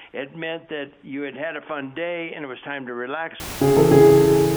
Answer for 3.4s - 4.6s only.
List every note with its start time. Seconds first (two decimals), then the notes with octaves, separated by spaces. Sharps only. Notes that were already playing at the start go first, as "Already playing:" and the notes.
3.61 C#3 G#4
3.77 E3 A4
3.91 C#3 G#4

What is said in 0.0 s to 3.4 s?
It meant that you had had a fun day and it was time to relax